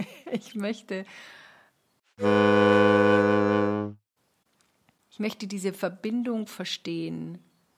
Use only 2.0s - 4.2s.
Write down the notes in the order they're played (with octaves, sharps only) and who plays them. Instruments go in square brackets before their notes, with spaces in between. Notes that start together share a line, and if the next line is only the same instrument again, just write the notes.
[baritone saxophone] G#2 [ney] B4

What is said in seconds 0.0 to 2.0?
Ich möchte,